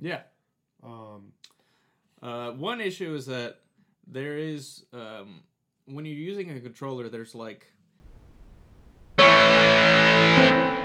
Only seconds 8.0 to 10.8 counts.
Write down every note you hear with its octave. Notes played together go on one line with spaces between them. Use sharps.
E3 A3 C#5 C#6 F6
C4